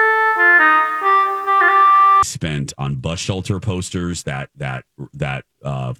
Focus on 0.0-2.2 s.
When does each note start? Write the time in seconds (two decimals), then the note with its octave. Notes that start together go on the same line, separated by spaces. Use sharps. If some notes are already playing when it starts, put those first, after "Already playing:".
Already playing: A4
0.38 F4
0.59 D#4
1.03 G4
1.46 G4
1.61 F4
1.68 G4